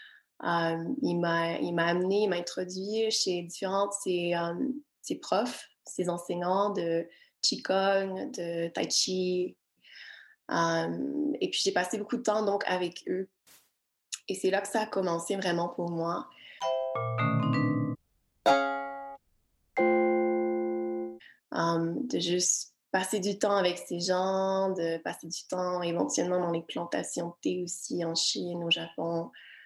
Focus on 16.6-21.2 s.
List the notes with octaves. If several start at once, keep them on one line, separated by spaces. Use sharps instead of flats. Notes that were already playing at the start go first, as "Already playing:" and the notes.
C5 E5 G5 B5
A#2
B2 D3 D#3 A3 C#4
C4 D#4
D4 B4
C#4 D#4 G#4 F5 F#5
A3 F4 C5 G5 C7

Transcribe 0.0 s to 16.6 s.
euh, il m'a amené, il m'a introduit chez différentes ses, euh, ses profs, ses enseignants de qigong, de tai chi. Euh, et puis j'ai passé beaucoup de temps donc avec eux. Et c'est là que ça a commencé vraiment pour moi,